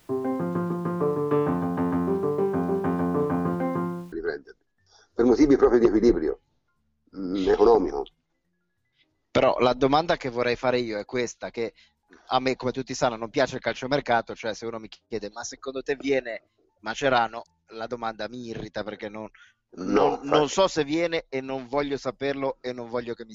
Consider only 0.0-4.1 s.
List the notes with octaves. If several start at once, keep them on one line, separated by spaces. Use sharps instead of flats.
C3
C4
F3
F3
F3
F3
D3
D3
D3
F2
F2
F2
F2
G3
D3
G3
F2
G3
F2
F2
D3
F2
F3
C4
F3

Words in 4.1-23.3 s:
di prenderli, per motivi proprio di equilibrio mm, economico. Però la domanda che vorrei fare io è questa, che a me, come tutti sanno, non piace il calciomercato, cioè se uno mi chiede ma secondo te viene Macerano, la domanda mi irrita perché non, No, non, non so se viene e non voglio saperlo e non voglio che mi